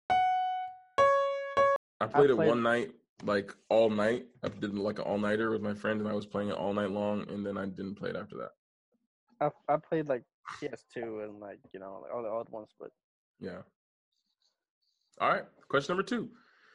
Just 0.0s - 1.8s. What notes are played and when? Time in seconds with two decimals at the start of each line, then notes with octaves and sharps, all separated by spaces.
0.10 F#5
0.98 C#5
1.57 C#5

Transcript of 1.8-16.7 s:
I played it played- one night, like all night. I did like an all nighter with my friend, and I was playing it all night long. And then I didn't play it after that. I, I played like PS2 and like you know like all the old ones, but Yeah. All right. Question number two.